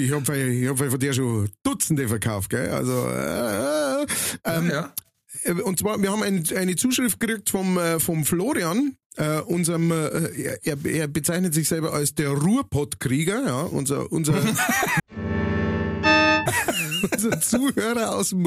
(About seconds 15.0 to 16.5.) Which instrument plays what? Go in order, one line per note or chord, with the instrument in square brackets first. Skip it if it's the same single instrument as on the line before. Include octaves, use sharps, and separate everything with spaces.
[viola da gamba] E2 G2 A3
[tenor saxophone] D#4 [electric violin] A5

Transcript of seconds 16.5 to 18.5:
unser Zuhörer aus dem